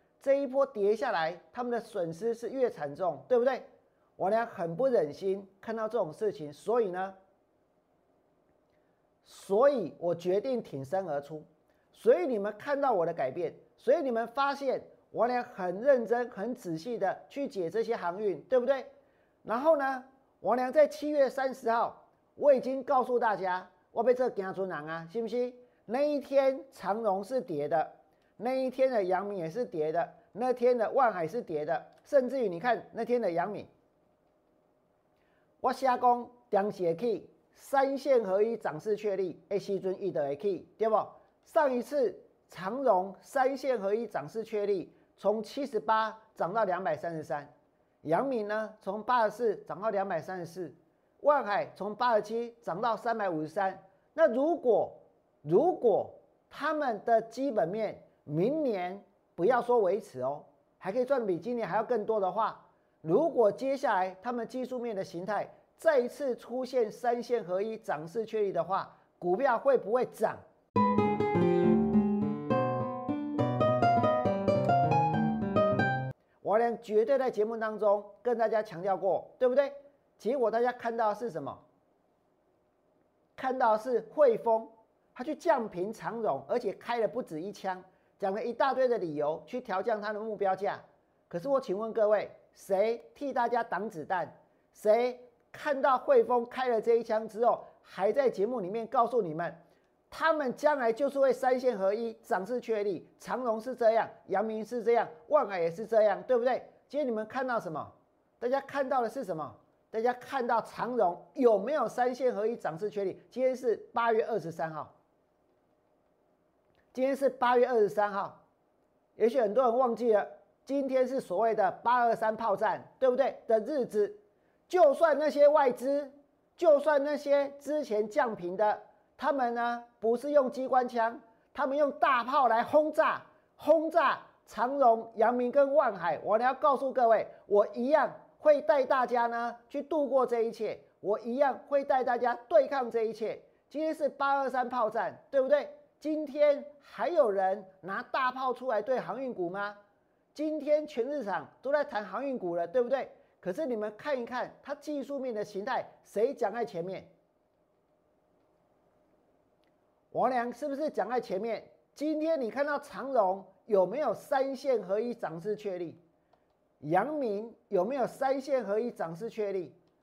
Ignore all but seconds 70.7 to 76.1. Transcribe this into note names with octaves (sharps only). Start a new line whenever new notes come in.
G#3 B4
G#4
D3
G#4
F3
G4
D2
G#3
D3
B2 C5
B3
D4
B2 D5
D#5
B2
F5
B3
D#5
G3 D5
D5
C3
F5
D#3
G#5
D2 G5
G3
D#5
C3
G5